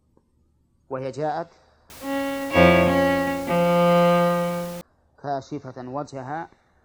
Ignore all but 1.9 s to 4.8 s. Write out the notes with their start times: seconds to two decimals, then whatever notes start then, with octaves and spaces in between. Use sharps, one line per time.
2.03 C#4
2.52 F2 E4 C#5
2.86 C#4
3.47 F3